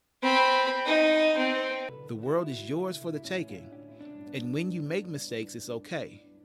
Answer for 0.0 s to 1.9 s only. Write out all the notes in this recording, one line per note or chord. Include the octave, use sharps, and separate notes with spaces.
C4 B5
D#4
C4